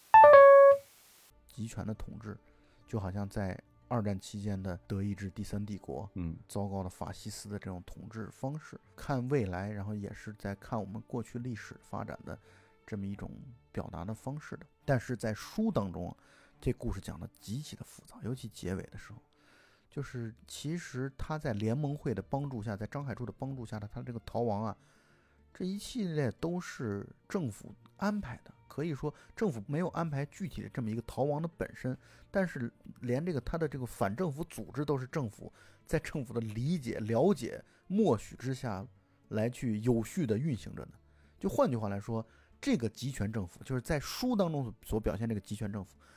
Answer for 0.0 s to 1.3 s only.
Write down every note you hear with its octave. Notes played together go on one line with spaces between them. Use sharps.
A5
D5
C#5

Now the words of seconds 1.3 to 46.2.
集权的统治，就好像在二战期间的德意志第三帝国，嗯。糟糕的法西斯的这种统治方式，看未来，然后也是在看我们过去历史发展的这么一种表达的方式的。但是在书当中啊，这故事讲的极其的复杂，尤其结尾的时候，就是其实他在联盟会的帮助下，在张海柱的帮助下的他这个逃亡啊，这一系列都是政府安排的。可以说，政府没有安排具体的这么一个逃亡的本身，但是连这个他的这个反政府组织都是政府在政府的理解、了解、默许之下来去有序的运行着呢。就换句话来说，这个集权政府就是在书当中所表现这个集权政府